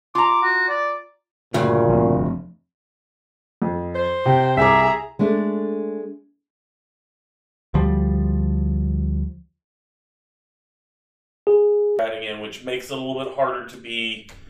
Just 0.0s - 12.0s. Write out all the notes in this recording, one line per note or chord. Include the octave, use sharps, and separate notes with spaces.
F4 A#5 D6
F#4
D5
D2 G2 A#2 C#3
F3 A3 C4
F2
C5
C3 G5
C2 G#4 E5 A#5 D6
G#3 A3 D4
D2 F3 G3
G#4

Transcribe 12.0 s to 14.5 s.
adding in, which makes it a little bit harder to be